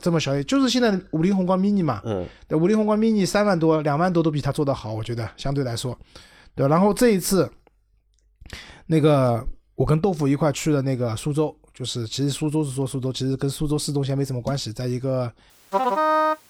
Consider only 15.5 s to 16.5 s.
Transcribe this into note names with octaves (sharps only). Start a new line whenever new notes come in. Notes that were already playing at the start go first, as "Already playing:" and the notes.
G3
C4
B3
G3
D#4